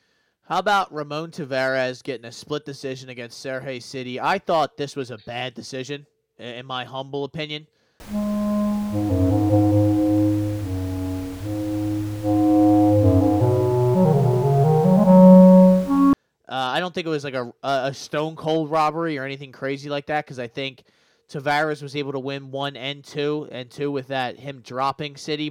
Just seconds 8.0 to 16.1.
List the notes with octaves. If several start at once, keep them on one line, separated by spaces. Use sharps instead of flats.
G#3
G#2
F#2
G#2
G#2
G#2
F#2
G#2
G#2
F#2
G#2
B2
F#3
D#3
C#3
B2
C#3
D#3
F#3
G#3
F#3
C#4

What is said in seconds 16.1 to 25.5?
Uh, I don't think it was like a, a stone cold robbery or anything crazy like that because I think Taveras was able to win one and two, and two with that him dropping Sidey.